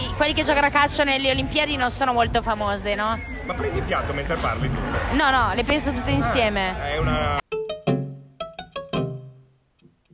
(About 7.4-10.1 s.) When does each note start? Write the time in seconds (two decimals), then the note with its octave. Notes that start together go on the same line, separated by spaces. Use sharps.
7.52 A4
7.70 D#5
7.87 C#2 C#3 F#3 C4
8.41 E5
8.59 F#5
8.76 C#5
8.93 C#2 C3 D#3 C5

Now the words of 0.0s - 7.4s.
quelli che giocano a calcio nelle olimpiadi non sono molto famose no? Ma prendi fiato mentre parli tu. no no le penso tutte insieme È una.